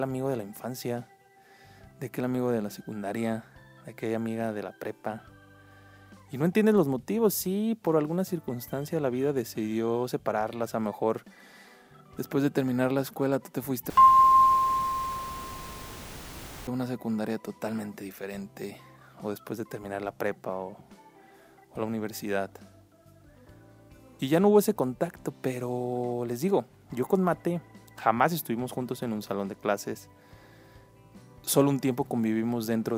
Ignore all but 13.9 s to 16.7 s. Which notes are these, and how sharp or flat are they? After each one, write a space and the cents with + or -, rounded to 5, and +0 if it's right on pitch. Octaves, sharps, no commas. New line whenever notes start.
C6 +15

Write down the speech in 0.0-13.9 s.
amigo de la infancia, de aquel amigo de la secundaria, de aquella amiga de la prepa. Y no entiendes los motivos, sí, por alguna circunstancia la vida decidió separarlas, a lo mejor después de terminar la escuela tú te fuiste